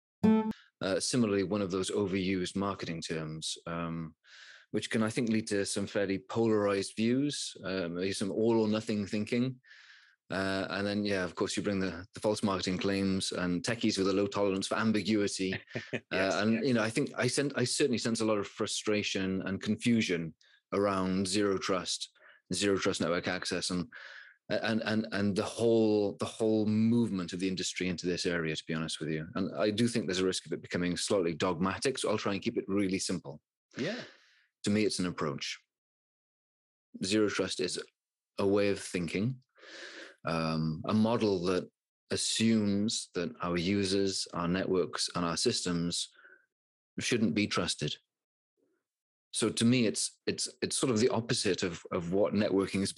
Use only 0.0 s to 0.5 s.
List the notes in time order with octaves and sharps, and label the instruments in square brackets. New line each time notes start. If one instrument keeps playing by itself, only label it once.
[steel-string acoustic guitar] A3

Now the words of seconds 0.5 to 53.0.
uh, similarly one of those overused marketing terms, um, which can, I think, lead to some fairly polarized views, um, some all or nothing thinking. Uh, and then, yeah, of course, you bring the, the false marketing claims and techies with a low tolerance for ambiguity. yes, uh, and yes. you know, I think I sent I certainly sense a lot of frustration and confusion around zero trust, zero trust network access, and and and and the whole the whole movement of the industry into this area. To be honest with you, and I do think there's a risk of it becoming slightly dogmatic. So I'll try and keep it really simple. Yeah. To me, it's an approach. Zero trust is a way of thinking um, a model that assumes that our users, our networks, and our systems shouldn't be trusted. So to me, it's it's it's sort of the opposite of of what networking has